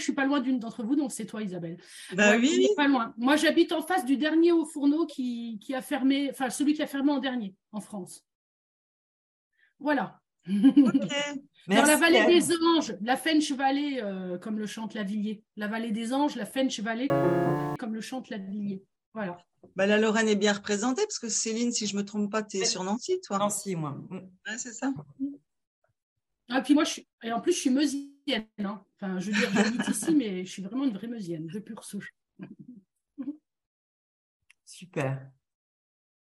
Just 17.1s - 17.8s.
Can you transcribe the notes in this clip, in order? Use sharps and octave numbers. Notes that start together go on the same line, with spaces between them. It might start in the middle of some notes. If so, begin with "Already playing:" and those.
Already playing: C#3 E3 C#5
F3
D3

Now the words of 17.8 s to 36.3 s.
comme le chante Lavillier. Voilà. Bah, la Lorraine est bien représentée parce que Céline, si je me trompe pas, tu es sur Nancy, toi. Nancy, moi. Ouais, c'est ça. Ah, puis moi, je suis... et en plus, je suis meusienne. Hein. Enfin, je veux dire, j'habite ici, mais je suis vraiment une vraie meusienne, de pure souche. Super.